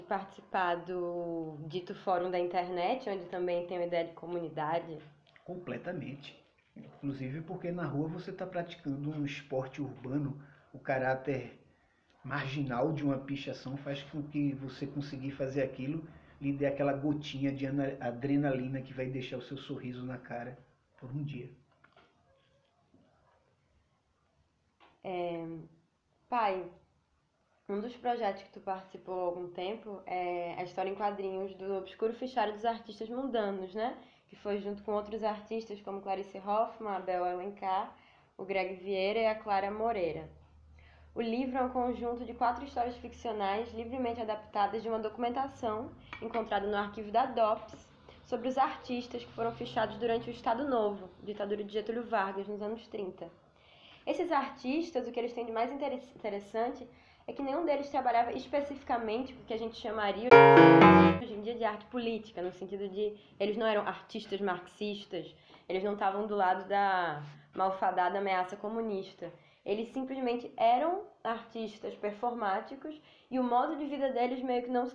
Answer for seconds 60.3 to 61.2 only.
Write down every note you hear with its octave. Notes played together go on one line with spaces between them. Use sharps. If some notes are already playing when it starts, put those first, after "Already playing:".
C#3 A#4
E3
F#2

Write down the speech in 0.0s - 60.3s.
participar do dito fórum da internet, onde também tem uma ideia de comunidade? Completamente. Inclusive porque na rua você está praticando um esporte urbano, o caráter marginal de uma pichação faz com que você conseguir fazer aquilo lhe dê aquela gotinha de adrenalina que vai deixar o seu sorriso na cara por um dia. É, pai, um dos projetos que tu participou há algum tempo é a história em quadrinhos do Obscuro Fichário dos Artistas Mundanos, né? Que foi junto com outros artistas como Clarice Hoffman, Abel Alencar, o Greg Vieira e a Clara Moreira. O livro é um conjunto de quatro histórias ficcionais livremente adaptadas de uma documentação encontrada no arquivo da DOPS sobre os artistas que foram fichados durante o Estado Novo, ditadura de Getúlio Vargas, nos anos 30. Esses artistas, o que eles têm de mais interessante é que nenhum deles trabalhava especificamente o que a gente chamaria